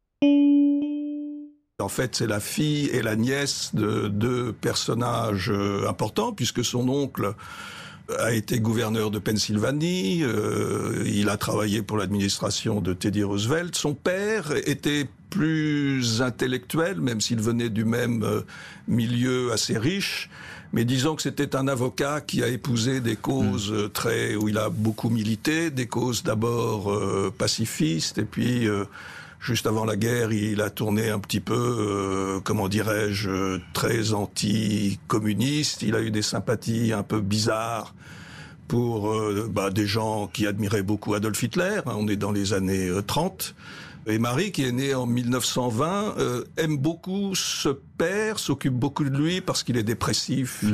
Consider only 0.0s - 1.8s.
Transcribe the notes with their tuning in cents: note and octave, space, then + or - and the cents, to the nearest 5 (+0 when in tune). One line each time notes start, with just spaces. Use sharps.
D4 -45
D4 +0